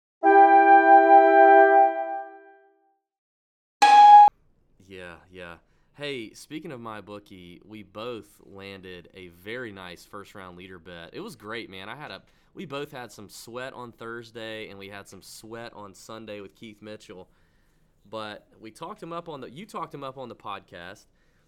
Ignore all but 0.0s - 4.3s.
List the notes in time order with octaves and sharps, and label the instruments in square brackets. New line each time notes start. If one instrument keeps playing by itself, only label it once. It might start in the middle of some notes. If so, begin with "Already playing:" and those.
[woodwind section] E4 G4 G5
[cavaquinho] G#5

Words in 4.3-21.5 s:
Yeah, yeah. Hey, speaking of my bookie, we both landed a very nice first round leader bet. It was great, man. I had a we both had some sweat on Thursday and we had some sweat on Sunday with Keith Mitchell. But we talked him up on the you talked him up on the podcast.